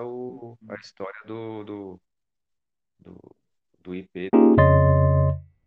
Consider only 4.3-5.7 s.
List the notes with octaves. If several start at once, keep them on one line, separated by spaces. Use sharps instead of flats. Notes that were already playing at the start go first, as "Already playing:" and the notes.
A#3 C#4 D#4 F4 G4 G#4
F2 C#3 C#5 D#5 C6 A6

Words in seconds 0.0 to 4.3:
o, a história do, do, do, do IP